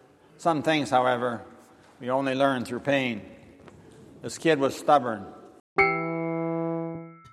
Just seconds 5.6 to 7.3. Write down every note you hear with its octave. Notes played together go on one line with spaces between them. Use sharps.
E3 G4 E6 C7 C#7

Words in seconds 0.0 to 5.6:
some things, however, we only learn through pain. This kid was stubborn,